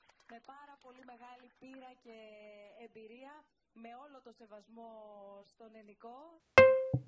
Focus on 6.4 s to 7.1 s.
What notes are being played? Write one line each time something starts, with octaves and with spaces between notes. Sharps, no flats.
C5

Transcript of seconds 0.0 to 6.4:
με πάρα πολύ μεγάλη πείρα και εμπειρία, με όλο το σεβασμό στον ενικό.